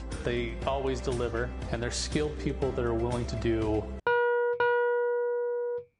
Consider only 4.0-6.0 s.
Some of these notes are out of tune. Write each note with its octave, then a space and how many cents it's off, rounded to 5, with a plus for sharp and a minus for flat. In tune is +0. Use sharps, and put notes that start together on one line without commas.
B4 -45
B4 -40